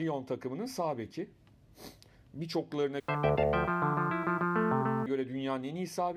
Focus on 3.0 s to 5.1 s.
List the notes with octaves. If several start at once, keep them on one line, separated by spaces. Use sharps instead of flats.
D3 C5 E5
D2 E5 G5
D2 F5 A5
F3 E5 G5
F3
D3
F3
E4
F3
F3
A3
C3
A3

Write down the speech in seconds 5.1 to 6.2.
göre dünyanın en iyi sağ